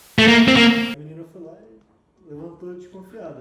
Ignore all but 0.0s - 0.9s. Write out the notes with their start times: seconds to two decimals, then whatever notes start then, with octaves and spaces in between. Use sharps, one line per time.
0.19 A3
0.28 A#3
0.48 C4
0.56 A#3